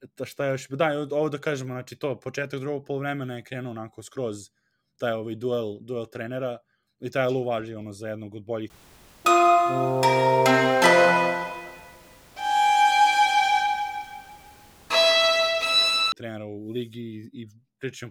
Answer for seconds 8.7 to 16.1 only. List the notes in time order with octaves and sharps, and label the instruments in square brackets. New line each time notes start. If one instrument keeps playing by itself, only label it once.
[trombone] F4 [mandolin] D#6
[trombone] C3
[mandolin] A#4
C4
[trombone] F3 [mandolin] A4 B4 D#5
[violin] G5 G#5
E5
E6